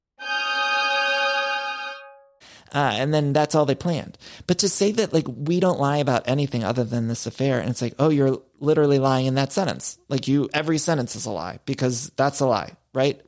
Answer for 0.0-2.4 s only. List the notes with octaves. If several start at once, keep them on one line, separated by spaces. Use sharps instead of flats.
C#5 G#5 D#6 F6 G6